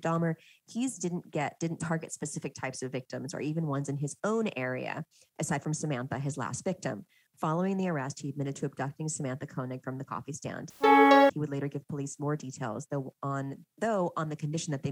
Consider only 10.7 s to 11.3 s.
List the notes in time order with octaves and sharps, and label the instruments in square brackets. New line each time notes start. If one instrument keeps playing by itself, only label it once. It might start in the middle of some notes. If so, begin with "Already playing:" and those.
[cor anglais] C#4 [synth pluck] A4
[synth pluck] C#5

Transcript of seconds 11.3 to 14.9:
He would later give police more details, though on though on the condition that they